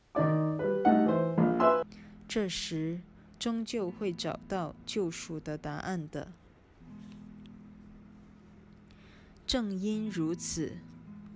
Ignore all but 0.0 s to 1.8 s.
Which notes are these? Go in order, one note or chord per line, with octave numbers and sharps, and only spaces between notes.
D#3 D#4 D5 D6
G3 B4
G3 A3 D#4 F#5
E3 C5
A#1
B4 E5 G#5 C6 E6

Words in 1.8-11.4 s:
这时终究会找到救赎的答案的。正因如此，